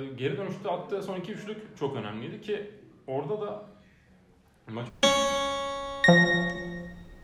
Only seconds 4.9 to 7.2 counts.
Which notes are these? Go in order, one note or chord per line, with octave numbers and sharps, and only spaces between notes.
C#4
F3 A#6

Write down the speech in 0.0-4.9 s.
geri dönüşte attığı son iki üçlük çok önemliydi ki orada da maç